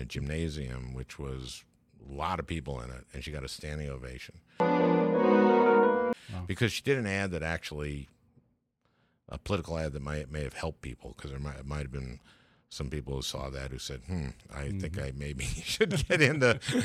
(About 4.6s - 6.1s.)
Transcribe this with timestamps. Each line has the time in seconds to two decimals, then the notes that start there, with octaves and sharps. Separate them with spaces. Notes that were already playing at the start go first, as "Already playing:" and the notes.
Already playing: F3 G#3 B3 D4 B4 C#5
4.80 A#4 C5
5.14 G#3 B3 D#4 F#4 B4 C#5
5.23 C5
5.31 B4
5.49 A#4
5.66 A#4
5.83 A#3 B4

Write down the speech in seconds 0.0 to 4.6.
a gymnasium, which was a lot of people in it, and she got a standing ovation